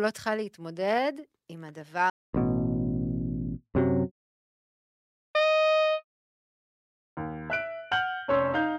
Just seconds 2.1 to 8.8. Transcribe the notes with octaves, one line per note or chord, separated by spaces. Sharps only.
A1 B2
F#2 C3 F#3
D#5
D#2
E5 F#6 D7
F#5 F6 G6 F#7
F1 C#4 C#5 C6 E6
D#4 F5 G6